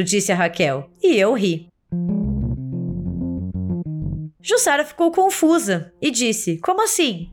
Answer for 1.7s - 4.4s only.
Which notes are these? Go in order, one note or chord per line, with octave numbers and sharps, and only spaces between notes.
F3
G#3
C2
A#2
C3
F3
F#1
F2
C4
F#2
F#2
F3
D#3
F#1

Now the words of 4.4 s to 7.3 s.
Jussara ficou confusa e disse: Como assim?